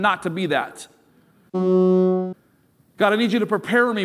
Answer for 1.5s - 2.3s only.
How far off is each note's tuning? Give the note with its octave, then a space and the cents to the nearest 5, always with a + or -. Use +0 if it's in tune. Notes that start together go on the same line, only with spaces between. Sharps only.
F#3 -5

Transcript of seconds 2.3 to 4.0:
God, I need you to prepare me.